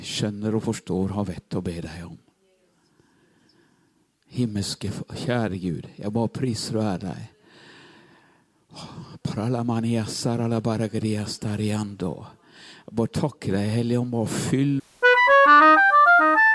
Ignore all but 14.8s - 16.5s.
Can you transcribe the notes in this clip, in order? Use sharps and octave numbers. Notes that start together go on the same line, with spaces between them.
B4
B5
C#5
D4
D#4
G5
D5
F5
D#4
A5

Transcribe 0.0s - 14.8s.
skjønner og forstår, har vett å be deg om. Himmelske kjære Gud, jeg bare priser og ærer deg. Jeg bare takker deg, Hellige Ånd. Bare fyll